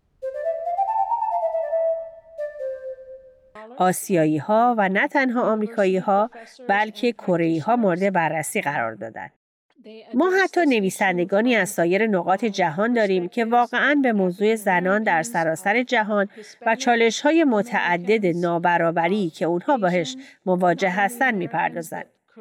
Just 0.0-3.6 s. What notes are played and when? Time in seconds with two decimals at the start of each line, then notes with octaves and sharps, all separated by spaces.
0.22 C5
0.33 D5
0.44 E5
0.65 F5
0.77 G5
0.87 A5
0.98 G5
1.09 A#5
1.20 A5
1.31 F5
1.41 E5
1.52 E5
1.61 D5
1.71 E5
2.38 D5
2.59 C5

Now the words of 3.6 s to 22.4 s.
آسیایی ها و نه تنها آمریکایی ها بلکه کره ها مورد بررسی قرار دادند. ما حتی نویسندگانی از سایر نقاط جهان داریم که واقعا به موضوع زنان در سراسر جهان و چالش های متعدد نابرابری که اونها باهش مواجه هستند می‌پردازند.